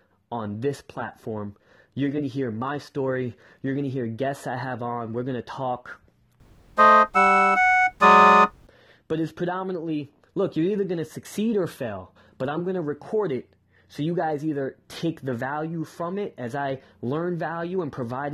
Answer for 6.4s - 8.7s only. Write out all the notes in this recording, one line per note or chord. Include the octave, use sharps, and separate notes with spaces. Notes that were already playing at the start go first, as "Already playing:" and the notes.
A3 C5 D#5
G3 F#5 E6
F#5
F#3 G#3 D5 D#6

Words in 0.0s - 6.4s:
on this platform. You're going to hear my story. You're going to hear guests I have on. We're going to talk.